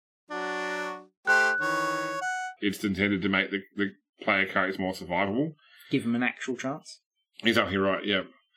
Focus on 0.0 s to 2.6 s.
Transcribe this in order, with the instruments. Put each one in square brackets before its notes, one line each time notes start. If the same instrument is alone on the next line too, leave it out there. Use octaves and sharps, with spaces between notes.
[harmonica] F#3 D4 F#4
[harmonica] A3 G4 C5 [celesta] F#6
[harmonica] D#3 E3 C#5
F#5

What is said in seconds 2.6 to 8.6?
it's intended to make the, the player characters more survivable. Give them an actual chance. Exactly right, yeah.